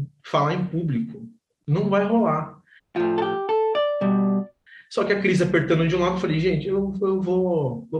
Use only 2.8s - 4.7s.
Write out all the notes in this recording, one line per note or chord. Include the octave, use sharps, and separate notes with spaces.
A2 F3 F4
A4
G4
A4
D5
B2 G3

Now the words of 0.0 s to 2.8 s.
falar em público. Não vai rolar.